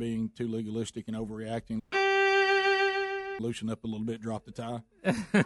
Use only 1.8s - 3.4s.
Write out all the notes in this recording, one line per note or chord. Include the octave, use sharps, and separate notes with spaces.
G4